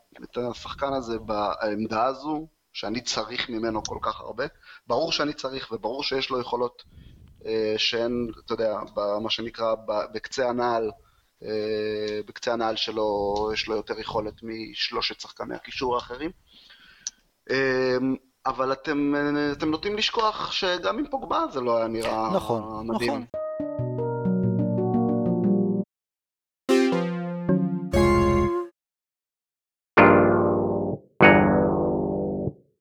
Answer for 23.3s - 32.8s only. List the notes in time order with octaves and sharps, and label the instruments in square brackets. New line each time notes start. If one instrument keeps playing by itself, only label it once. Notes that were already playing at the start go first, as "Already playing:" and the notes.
[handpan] D#5
D4
B2
A#4
F#3
A#2
D4
F#4
A#3
D4
F3
G3
[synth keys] C4 F4 G4
[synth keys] F3 [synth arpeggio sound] B4
[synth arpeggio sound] D#3 F#3 C#4
[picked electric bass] E1 C2 G#3 [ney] F4 [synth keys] C#5 C7
[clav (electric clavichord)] A#1 G2 A#2 D#3 D4 F4
G1 E2 G2 F#5 G#5 A#5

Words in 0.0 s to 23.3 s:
את השחקן הזה בעמדה הזו, שאני צריך ממנו כל כך הרבה. ברור שאני צריך, וברור שיש לו יכולות אה, שהן, אתה יודע, מה שנקרא, בקצה הנעל, אה, בקצה הנעל שלו יש לו יותר יכולת משלושת שחקני הקישור האחרים. אה, אבל אתם, אתם נוטים לשכוח שגם עם פוגבה זה לא היה נראה נכון, מדהים.